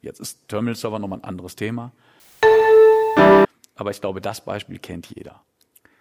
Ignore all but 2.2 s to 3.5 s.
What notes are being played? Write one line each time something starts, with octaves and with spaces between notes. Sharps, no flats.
A4 A5
E3 G3 D4